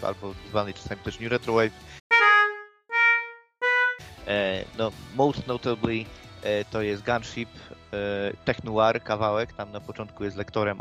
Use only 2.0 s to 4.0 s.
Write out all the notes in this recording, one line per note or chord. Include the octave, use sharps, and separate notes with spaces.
A#4
G#4
A#4
B4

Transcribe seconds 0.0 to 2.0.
albo zwany czasami też new retrowave.